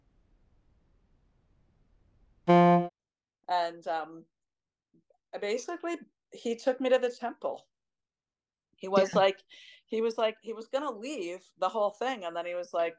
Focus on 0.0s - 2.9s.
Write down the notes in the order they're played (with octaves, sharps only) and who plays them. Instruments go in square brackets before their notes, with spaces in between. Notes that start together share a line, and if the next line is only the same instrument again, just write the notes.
[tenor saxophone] F3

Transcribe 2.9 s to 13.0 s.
And um basically he took me to the temple. He was yeah. like he was like he was gonna leave the whole thing and then he was like